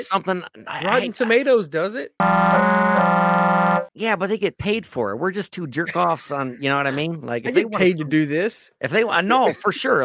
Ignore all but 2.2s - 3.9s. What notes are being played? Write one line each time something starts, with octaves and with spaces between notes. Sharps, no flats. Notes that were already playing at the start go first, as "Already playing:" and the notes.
Already playing: F3 G3
F#3 G#3
F3 G3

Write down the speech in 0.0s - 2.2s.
something. I- I Rotten hate- Tomatoes does it.